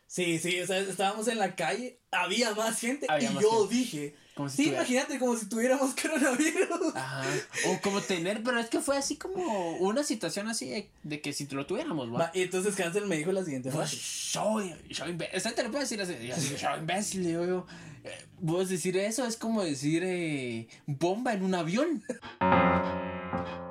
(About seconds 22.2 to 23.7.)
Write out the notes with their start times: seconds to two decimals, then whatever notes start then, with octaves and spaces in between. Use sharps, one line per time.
22.41 F#2
22.52 F2
22.57 F#2
23.33 F2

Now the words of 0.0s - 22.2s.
Sí, sí, o sea, estábamos en la calle, había más gente Había y más yo gente. dije, Como si sí, tuviera- imagínate como si tuviéramos coronavirus. Ajá. O como tener, pero es que fue así como una situación así de, de que si lo tuviéramos, va. Y entonces Hansel me dijo la siguiente frase. soy, soy imbécil. Te lo puedo decir así. yo imbécil, digo yo. Eh, Vos decir eso es como decir eh, bomba en un avión,